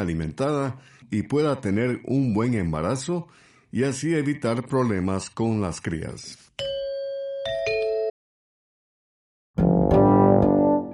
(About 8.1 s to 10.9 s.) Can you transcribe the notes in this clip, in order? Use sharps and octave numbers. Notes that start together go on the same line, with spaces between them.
G1 C#2 F3
A1 G3 D4
D4 E4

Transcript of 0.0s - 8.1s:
alimentada y pueda tener un buen embarazo y así evitar problemas con las crías.